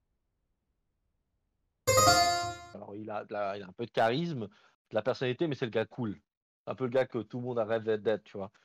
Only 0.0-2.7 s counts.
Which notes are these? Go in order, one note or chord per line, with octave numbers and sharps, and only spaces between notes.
C5
D#5
F4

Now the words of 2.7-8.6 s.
Alors, il a, la- il a un peu de charisme, de la personnalité, mais c'est le gars cool. Un peu le gars que tout le monde a rêvé d'être, tu vois.